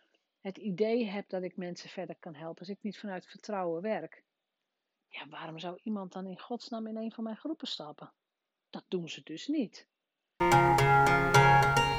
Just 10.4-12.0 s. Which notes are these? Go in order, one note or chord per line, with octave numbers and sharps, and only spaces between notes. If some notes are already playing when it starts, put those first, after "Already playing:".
Already playing: F3 A#4
C#3
C#3
F3
C#3 A#4
C#3
A#4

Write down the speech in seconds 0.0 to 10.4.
het idee heb dat ik mensen verder kan helpen, als ik niet vanuit vertrouwen werk, ja, waarom zou iemand dan in godsnaam in een van mijn groepen stappen? Dat doen ze dus niet.